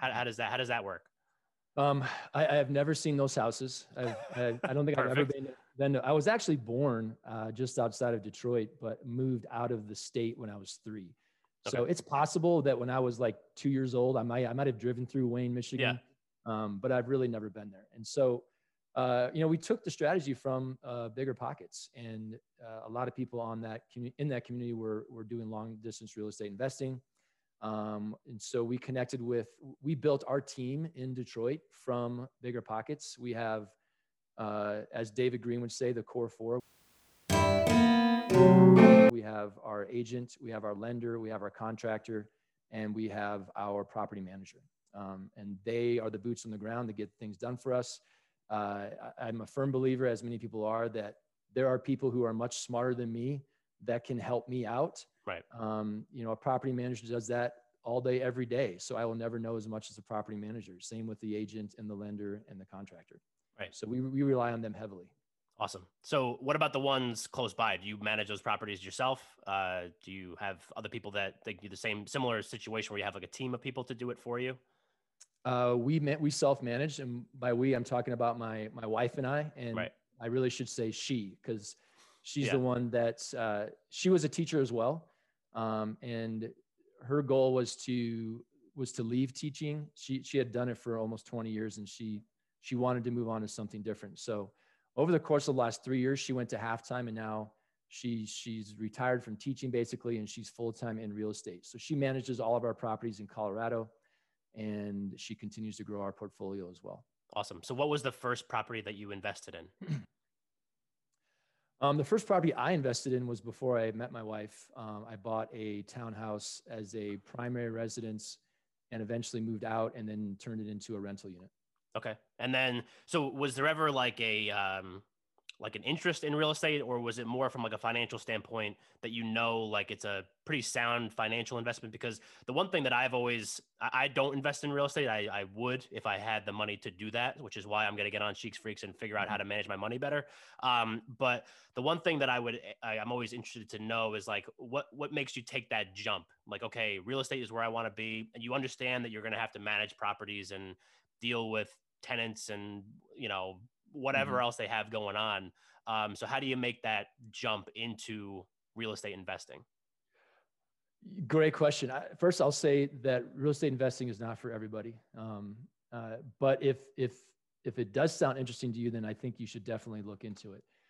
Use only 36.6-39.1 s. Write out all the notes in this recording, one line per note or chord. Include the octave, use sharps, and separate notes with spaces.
G2 E4
A#3 B3
D2 C3 F#3
A#2 A3 C4